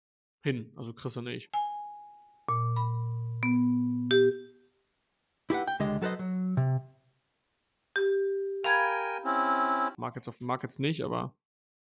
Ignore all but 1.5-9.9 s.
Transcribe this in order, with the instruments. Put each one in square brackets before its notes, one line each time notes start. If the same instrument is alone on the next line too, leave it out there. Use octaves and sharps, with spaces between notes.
[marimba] G#5
A#2
B5
B3
G4
[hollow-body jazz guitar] E4 G4 B4 F#5
G5
C#2 D3 G#3 G4 D#5
F#3 A4 B4 C5 D#5
F#3
C3
[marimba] G4
[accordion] A#4 G5 G#5 [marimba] F5 B5 G#6
[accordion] C4 C#4 E4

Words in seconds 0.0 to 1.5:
hin. Also Chris und ich.